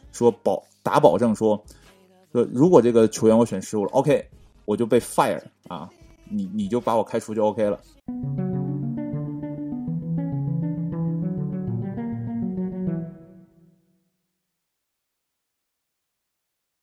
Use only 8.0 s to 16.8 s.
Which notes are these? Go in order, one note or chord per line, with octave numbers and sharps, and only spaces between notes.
B3
C#3
F#3
C#3
D4
A#3
D4
D3
D4
D4
D4
B3
E3
E3
C#4
C#3
E3
D4
E3
E3
D4
F#3
D3
F#3
A#2
G3
A#3
A#2
A#3
F#3
F#3
F#3
E3